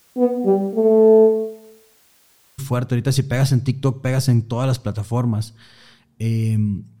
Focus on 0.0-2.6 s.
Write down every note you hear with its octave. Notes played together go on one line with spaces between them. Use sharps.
B3
G3
A3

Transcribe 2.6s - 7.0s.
fuerte. Ahorita si pegas en TikTok, pegas en todas las plataformas. Em,